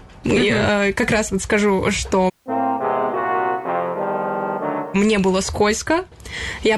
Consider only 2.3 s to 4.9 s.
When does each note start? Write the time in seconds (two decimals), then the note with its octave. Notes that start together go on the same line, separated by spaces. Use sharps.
2.47 A2 A#3 C4
2.79 E2 C3 G#3 B3 G4
3.12 C2 A#2 F#4
3.64 F2 C3
3.95 E2 D#3 F3 G3
4.59 D3 D#3 F#3 A3 D4